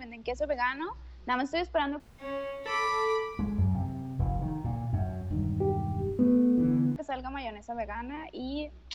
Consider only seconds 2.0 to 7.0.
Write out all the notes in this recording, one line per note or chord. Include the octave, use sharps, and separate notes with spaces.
C#4
A4 B5 D6
G#3
F#2
C3
F1
D#3
A#2
F#2
E1 G2 D#3
G4
A3 B3
D3 E3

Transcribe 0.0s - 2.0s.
venden queso vegano. Nada más estoy esperando